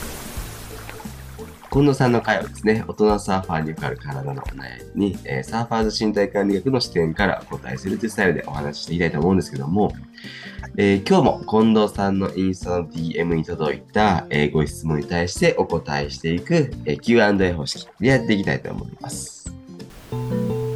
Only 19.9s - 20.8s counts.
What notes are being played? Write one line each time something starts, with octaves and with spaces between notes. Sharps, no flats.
B2 A4
F#3 A3 B4
B2 A4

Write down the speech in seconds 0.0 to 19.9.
近藤さんの会はですね、大人サーファーに受かる体のお悩みに、えーサーファーズ身体管理学の視点からお答えするというスタイルでお話ししていきたいと思うんですけども、えー今日も近藤さんのインスタの DM に届いた、えーご質問に対してお答えしていく、えー Q&A 方式でやっていきたいと思います。